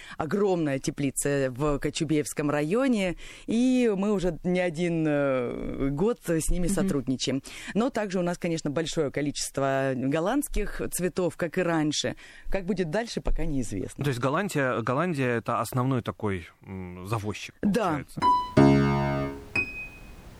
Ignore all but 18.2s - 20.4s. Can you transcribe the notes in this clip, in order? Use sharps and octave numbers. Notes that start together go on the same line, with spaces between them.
B5
C#2
D#7